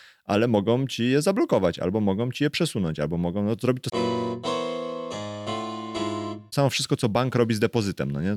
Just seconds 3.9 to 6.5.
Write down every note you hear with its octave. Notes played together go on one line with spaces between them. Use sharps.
F#2 A#2 E4 B4 B5
E3 B3 A#4 C5 C#5
G#2 G#4 D5
A2 D3 F4
G#2 G#3 E4 F4